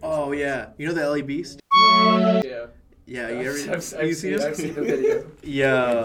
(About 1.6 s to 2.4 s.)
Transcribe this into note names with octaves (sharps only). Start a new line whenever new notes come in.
F#3 A3 E5 C#6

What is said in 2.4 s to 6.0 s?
Yeah. Yeah, you ever? I've, I've, you seen seen, I've seen the video. Yeah.